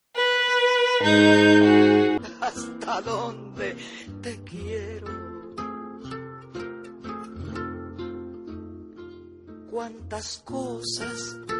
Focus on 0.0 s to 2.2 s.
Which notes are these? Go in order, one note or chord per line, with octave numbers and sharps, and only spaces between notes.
B4
G#2 D#4 G6
F#4 G#4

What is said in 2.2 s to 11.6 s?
hasta dónde te quiero. Cuántas cosas